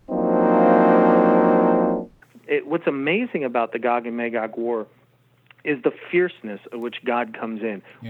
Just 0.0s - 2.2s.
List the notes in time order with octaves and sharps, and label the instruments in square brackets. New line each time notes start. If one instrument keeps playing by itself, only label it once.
[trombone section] F3 F#3 A#3 C4 D4 D#4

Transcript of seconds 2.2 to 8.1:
It, what's amazing about the Gog and Magog war is the fierceness of which God comes in, yeah.